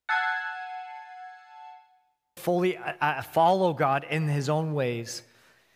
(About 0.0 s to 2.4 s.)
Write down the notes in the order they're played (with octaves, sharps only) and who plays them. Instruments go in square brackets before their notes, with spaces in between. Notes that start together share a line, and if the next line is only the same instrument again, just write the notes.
[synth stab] F#5 A5 E6 G#6 C7 D#7